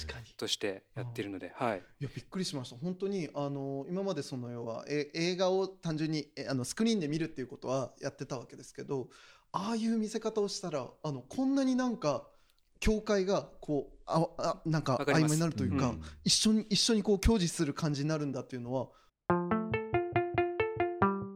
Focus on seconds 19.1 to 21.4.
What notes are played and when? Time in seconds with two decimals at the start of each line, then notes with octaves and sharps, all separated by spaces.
19.30 F3
19.51 A3
19.74 A4
19.94 F4
20.16 F4
20.38 F4
20.60 A4
20.80 F4
21.02 G3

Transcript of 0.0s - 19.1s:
としてやってるので、はい、いやびっくりしました。本当にあの今までその要はえ映画を単純にあのスクリーンで見るっていうことはやってたわけですけどああいう見せ方をしたらあのこんなになんか境界がこうああなんか曖昧になるというか、うん、一緒に一緒にこう享受する感じになるんだっていうのは